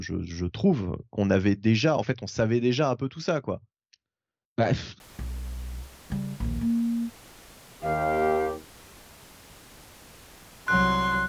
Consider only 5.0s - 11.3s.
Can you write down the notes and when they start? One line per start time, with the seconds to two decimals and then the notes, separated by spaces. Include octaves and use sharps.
5.19 B1
6.10 C#3 G3
6.40 A#1 D#2
6.61 A#3
7.83 D#2 G4 F5
10.68 C2 F#3 C6 F#6